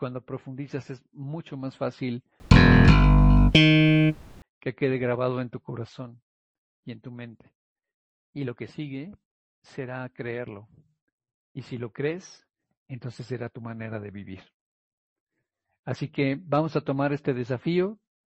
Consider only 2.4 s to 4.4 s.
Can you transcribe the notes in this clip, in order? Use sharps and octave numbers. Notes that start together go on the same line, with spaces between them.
E1 F#2
G1
D#3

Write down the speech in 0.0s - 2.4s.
cuando profundizas es mucho más fácil